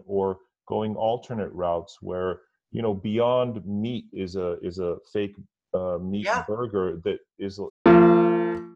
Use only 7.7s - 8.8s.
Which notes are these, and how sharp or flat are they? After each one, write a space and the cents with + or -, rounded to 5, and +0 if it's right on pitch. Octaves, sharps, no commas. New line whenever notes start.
F3 -25 A3 +40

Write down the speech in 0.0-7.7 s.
or going alternate routes where you know beyond meat is a is a fake uh, meat yeah. burger that is